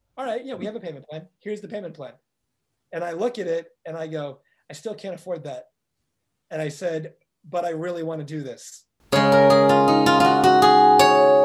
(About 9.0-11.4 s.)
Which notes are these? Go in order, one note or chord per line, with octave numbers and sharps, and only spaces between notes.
C#3 G#3 C#5
A#4
G#4
F4
D#4
F4
F4 F#4
F#4
G#4
C#5